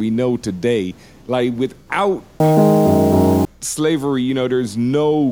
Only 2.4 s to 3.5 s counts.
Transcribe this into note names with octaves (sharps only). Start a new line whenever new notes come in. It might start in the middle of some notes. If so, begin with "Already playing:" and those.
Already playing: D#3
G#3
F#2
F#2